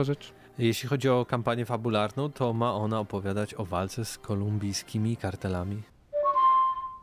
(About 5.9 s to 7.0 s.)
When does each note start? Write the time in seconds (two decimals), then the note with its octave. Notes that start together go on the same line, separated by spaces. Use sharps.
6.14 D5
6.24 C#6
6.35 C6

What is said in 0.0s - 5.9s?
rzecz. Jeśli chodzi o kampanię fabularną, to ma ona opowiadać o walce z kolumbijskimi kartelami